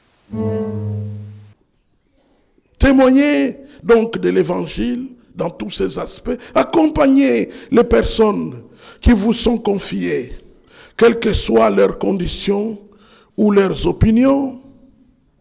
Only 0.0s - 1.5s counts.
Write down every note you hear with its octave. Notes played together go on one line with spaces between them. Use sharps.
G#2 A3